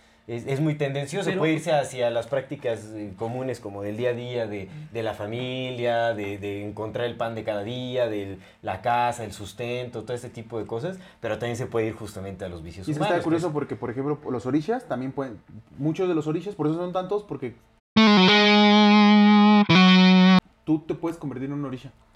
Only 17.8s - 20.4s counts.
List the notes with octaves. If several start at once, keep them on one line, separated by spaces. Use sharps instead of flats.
A3
G#3
F#3
G#3
E3
F#3